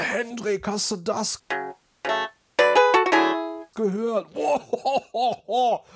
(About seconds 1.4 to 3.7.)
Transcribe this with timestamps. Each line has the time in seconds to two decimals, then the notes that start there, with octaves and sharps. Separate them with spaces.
1.50 C#3 F#3
2.05 C#3 F#3 A3
2.59 D3 F#3 B4 D5
2.75 G#4 B4
2.94 F#4 A4
3.06 F#4
3.12 D3 F#3 A3 E4 G#4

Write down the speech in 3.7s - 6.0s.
gehört? Oh,